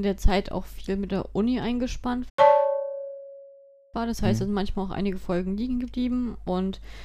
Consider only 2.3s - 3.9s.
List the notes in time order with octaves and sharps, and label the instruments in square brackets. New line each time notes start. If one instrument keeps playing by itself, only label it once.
[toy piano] C#5 [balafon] D5 A5 C#6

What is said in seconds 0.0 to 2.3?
der Zeit auch viel mit der Uni eingespannt